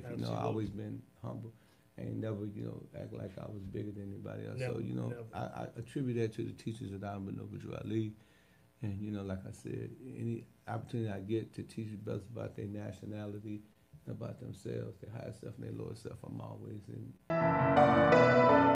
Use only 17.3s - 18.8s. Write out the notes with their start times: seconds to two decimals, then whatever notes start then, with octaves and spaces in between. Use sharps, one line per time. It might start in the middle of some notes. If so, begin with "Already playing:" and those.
Already playing: E3 E5 A5
17.41 F#1
17.59 F#1
17.76 A2 D5 F#5
17.95 E3
18.12 B1 B4 E5
18.30 B1
18.48 F#2 A4 D5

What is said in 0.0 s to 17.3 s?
You know, I Absolutely. always been humble. I ain't never, you know, act like I was bigger than anybody else. so, Never, you know. I, I attribute that to the teachers of Don Benoba Ali. And, you know, like I said, any opportunity I get to teach the brothers about their nationality, about themselves, their higher self and their lower self, I'm always in,